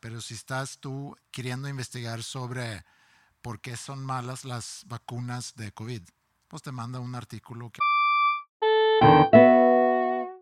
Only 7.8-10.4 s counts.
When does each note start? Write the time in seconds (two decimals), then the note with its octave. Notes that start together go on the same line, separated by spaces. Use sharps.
7.81 D6
8.62 A4
9.01 E2 D3 D#3 G5
9.33 B3 F#4 E5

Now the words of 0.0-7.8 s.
pero si estás tú queriendo investigar sobre por qué son malas las vacunas de COVID, pues te manda un artículo que